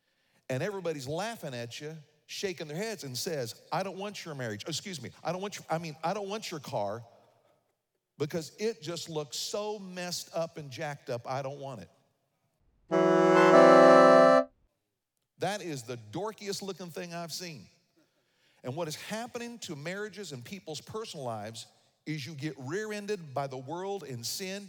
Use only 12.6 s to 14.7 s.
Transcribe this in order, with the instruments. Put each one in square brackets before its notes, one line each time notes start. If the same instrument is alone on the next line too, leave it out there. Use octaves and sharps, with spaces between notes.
[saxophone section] E3 F#3
[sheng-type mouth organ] B4 A5 C6
C4 D5 E5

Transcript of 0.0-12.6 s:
And everybody's laughing at you shaking their heads and says, I don't want your marriage. Excuse me, I don't want your, I mean, I don't want your car because it just looks so messed up and jacked up, I don't want it.